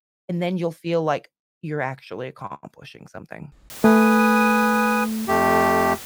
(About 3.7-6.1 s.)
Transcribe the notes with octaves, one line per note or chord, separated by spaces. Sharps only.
A3 B4 G#5 D#6
F2 A3 G4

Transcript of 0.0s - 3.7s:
and then you'll feel like you're actually accomplishing something.